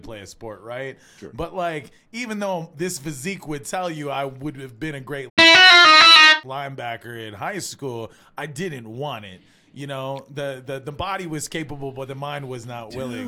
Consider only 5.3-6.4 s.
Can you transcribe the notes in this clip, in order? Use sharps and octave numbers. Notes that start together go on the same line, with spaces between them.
E4
F#4
F4
D#4
E4
D#4